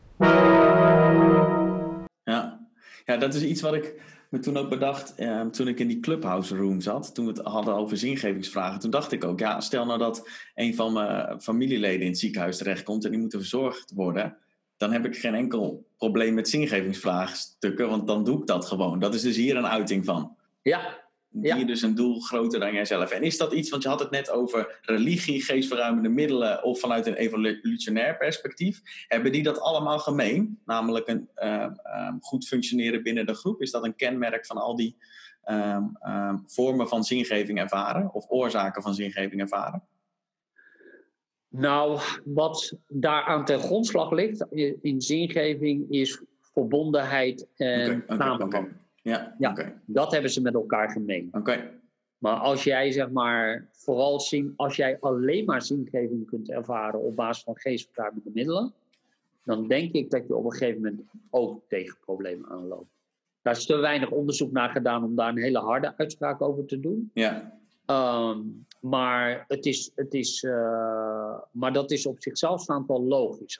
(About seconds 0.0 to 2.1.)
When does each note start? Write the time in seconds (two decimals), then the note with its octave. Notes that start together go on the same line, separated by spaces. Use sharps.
0.20 E3 F#3 E4 A#4 D#5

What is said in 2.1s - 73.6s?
Ja. ja, dat is iets wat ik me toen ook bedacht eh, toen ik in die clubhouse room zat. Toen we het hadden over zingevingsvragen. Toen dacht ik ook, ja, stel nou dat een van mijn familieleden in het ziekenhuis terechtkomt en die moeten verzorgd worden dan heb ik geen enkel probleem met zingevingsvraagstukken, want dan doe ik dat gewoon. Dat is dus hier een uiting van. Ja. Ja. Hier dus een doel groter dan jijzelf. En is dat iets, want je had het net over religie, geestverruimende middelen of vanuit een evolutionair perspectief. Hebben die dat allemaal gemeen? Namelijk een uh, um, goed functioneren binnen de groep. Is dat een kenmerk van al die um, um, vormen van zingeving ervaren of oorzaken van zingeving ervaren? Nou, wat daar aan ten grondslag ligt in zingeving is verbondenheid en okay, okay, okay. Ja, ja dat hebben ze met elkaar gemeen. Oké. Maar als jij zeg maar vooral zin, als jij alleen maar zingeving kunt ervaren op basis van geestverruimende middelen, dan denk ik dat je op een gegeven moment ook tegen problemen aanloopt. Daar is te weinig onderzoek naar gedaan om daar een hele harde uitspraak over te doen. Ja. Um, maar, het is, het is, uh, maar dat is op zichzelf staand wel logisch.